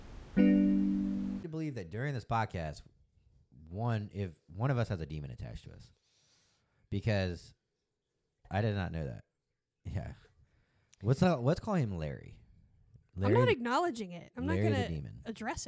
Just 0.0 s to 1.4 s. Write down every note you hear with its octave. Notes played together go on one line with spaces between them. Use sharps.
G3 B3 D4